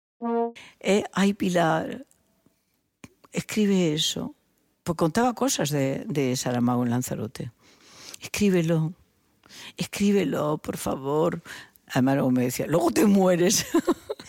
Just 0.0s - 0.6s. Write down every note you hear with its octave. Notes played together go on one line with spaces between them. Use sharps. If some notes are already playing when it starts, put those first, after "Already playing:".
A#3